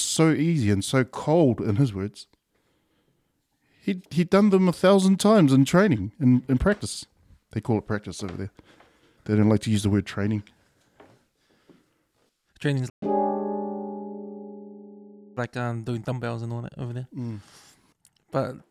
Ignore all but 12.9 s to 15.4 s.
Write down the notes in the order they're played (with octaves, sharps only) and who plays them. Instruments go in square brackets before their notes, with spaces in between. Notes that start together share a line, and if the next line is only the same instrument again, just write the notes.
[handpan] G#3 C#4 D4 G4 G#4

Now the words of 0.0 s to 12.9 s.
so easy and so cold, in his words, he he'd done them a thousand times in training, in, in practice. They call it practice over there. They don't like to use the word training. Training's